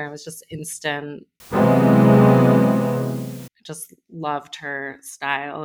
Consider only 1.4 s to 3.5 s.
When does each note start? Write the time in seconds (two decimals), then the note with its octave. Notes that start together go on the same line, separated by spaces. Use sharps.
1.52 C3 E3 F#3 G#3 B3 C4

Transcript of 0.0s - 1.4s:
And it was just instant.